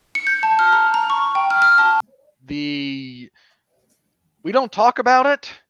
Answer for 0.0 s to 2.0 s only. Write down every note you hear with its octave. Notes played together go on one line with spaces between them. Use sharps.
C#7
G6
A5
F6
A#5
A#5
C#6
G5
F6
F6
A5